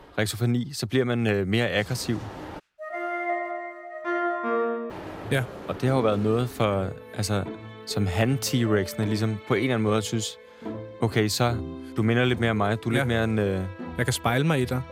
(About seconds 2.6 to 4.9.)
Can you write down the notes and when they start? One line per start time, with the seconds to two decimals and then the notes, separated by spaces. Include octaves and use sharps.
2.79 D#5
2.91 F4 F5
3.29 D#5
3.41 F5
3.53 D#5
4.05 F4
4.43 A#3